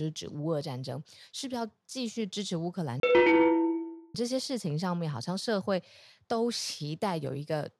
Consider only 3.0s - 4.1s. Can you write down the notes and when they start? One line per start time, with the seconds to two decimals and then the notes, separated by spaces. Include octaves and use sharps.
3.03 B4
3.15 F4
3.26 E4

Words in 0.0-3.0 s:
就是指乌俄战争，是不是要继续支持乌克兰？